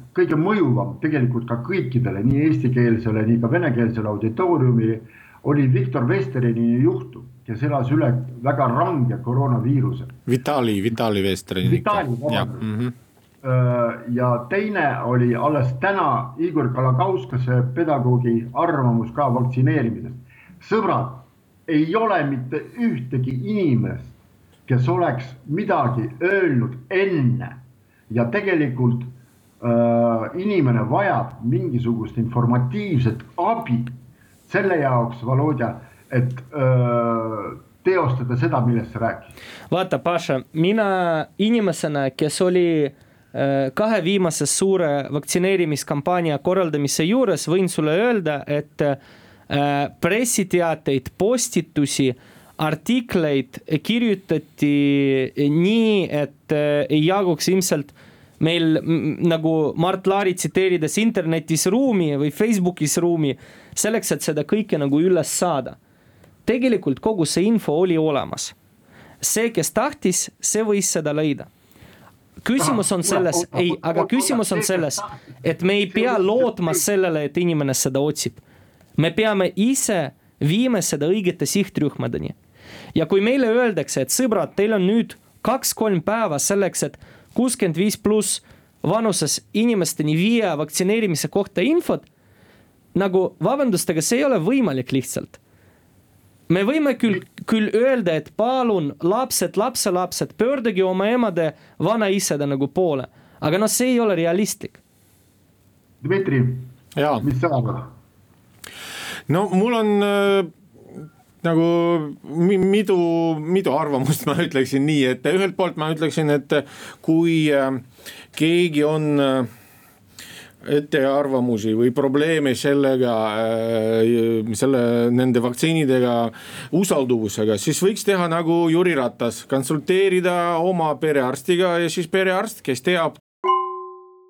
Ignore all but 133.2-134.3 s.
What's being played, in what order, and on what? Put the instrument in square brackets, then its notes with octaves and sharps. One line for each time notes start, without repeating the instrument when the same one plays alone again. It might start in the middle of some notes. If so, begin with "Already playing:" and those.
[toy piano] F#4 G5 C6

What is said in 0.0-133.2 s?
kõige mõjuvam tegelikult ka kõikidele, nii eestikeelsele, nii ka venekeelsele auditooriumile oli Viktor Vesterini juhtum kes elas üle väga range koroonaviiruse. Vitali, Vitali Vestrin. Vitali, vabandust. Mm -hmm. ja teine oli alles täna Igor Kalakauskase pedagoogi arvamus ka vaktsineerimisest. sõbrad, ei ole mitte ühtegi inimest, kes oleks midagi öelnud enne ja tegelikult äh, inimene vajab mingisugust informatiivset abi. selle jaoks, Volodja et öö, teostada seda, millest sa rääkisid. vaata, Paša, mina inimesena, kes oli kahe viimase suure vaktsineerimiskampaania korraldamise juures, võin sulle öelda, et pressiteateid, postitusi, artikleid kirjutati nii, et ei jaguks ilmselt meil nagu Mart Laari tsiteerides internetis ruumi või Facebookis ruumi selleks, et seda kõike nagu üles saada tegelikult kogu see info oli olemas. see, kes tahtis, see võis seda leida küsimus on selles, ei, aga küsimus on selles, et me ei pea lootma sellele, et inimene seda otsib. Me peame ise viima seda õigete sihtrühmadeni. ja kui meile öeldakse, et sõbrad, teil on nüüd kaks-kolm päeva selleks, et kuuskümmend viis pluss vanuses inimesteni viia vaktsineerimise kohta infot. nagu vabandust, aga see ei ole võimalik lihtsalt me võime küll, küll öelda, et palun lapsed, lapselapsed, pöörduge oma emade, vanaisade nagu poole, aga noh, see ei ole realistlik. Dmitri, mis sa arvad? No mul on äh, nagu mitu, mitu arvamust, ma ütleksin nii, et ühelt poolt ma ütleksin, et kui äh, keegi on äh, ettearvamusi või probleeme sellega, äh, selle, nende vaktsiinidega, usalduvusega, siis võiks teha nagu Jüri Ratas, konsulteerida oma perearstiga ja siis perearst, kes teab